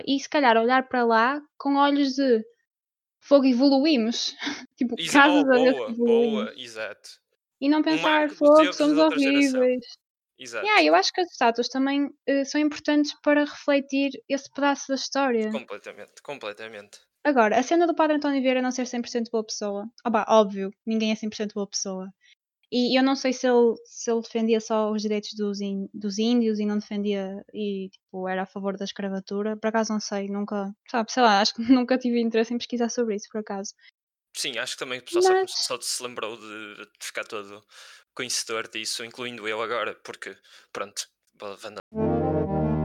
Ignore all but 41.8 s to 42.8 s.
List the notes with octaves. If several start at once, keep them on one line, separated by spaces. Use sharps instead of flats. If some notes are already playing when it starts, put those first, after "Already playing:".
F2 D#3 A3
A#3
C4
A3
D#2 D#3 G3
A3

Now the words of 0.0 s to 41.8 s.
E se calhar olhar para lá com olhos de fogo evoluímos. tipo, Exa- graças oh, a Deus boa, que evoluímos. boa, exato. E não pensar, fogo, somos geração. horríveis. Exato. Yeah, eu acho que as estátuas também eh, são importantes para refletir esse pedaço da história. Completamente, completamente. Agora, a cena do Padre António Vieira não ser 100% boa pessoa. Pá, óbvio, ninguém é 100% boa pessoa. E eu não sei se ele, se ele defendia só os direitos dos, ín- dos índios e não defendia e tipo, era a favor da escravatura. Por acaso não sei, nunca, sabe, sei lá, acho que nunca tive interesse em pesquisar sobre isso, por acaso. Sim, acho que também o pessoal só, Mas- só se lembrou de, de ficar todo conhecedor disso, incluindo eu agora, porque, pronto,